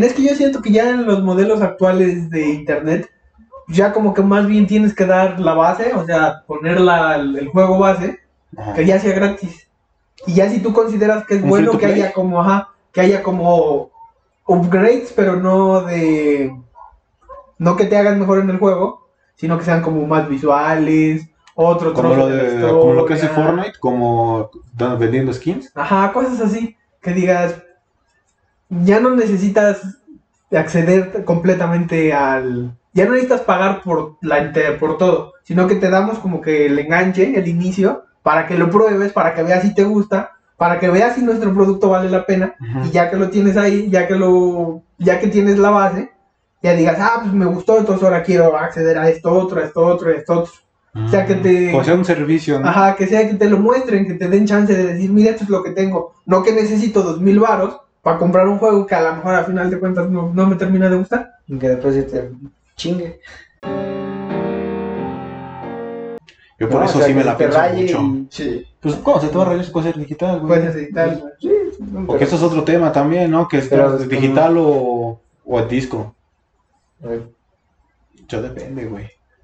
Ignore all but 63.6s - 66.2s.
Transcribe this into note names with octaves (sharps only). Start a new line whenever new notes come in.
F2 C#3 G3 C#5
E2 E3 G3 A#3
F2 C3 F3
F3 A#3 C#4